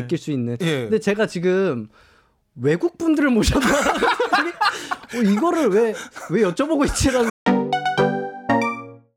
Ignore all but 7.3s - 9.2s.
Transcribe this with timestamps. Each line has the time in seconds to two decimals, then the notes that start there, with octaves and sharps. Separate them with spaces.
7.46 D3 G3 B3 A#4
7.73 F#5
7.86 F#5
7.98 D3 G3 B3 G5
8.49 A#2 A#3 C#4 A#5
8.62 D6